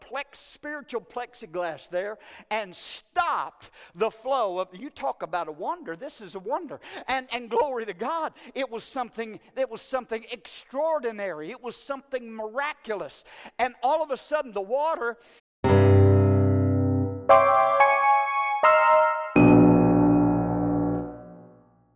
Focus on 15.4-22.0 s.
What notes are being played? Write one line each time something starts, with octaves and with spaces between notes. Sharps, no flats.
G2 C3
C#5 E5 G5 C6 D6
G#5 C#6 C#7
D#5 A#5 C6 E6 F6
A#1 B2 D4 D#7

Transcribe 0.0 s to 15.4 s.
plex, spiritual plexiglass there and stopped the flow of, you talk about a wonder, this is a wonder. And, and glory to God, it was something, it was something extraordinary. It was something miraculous. And all of a sudden the water,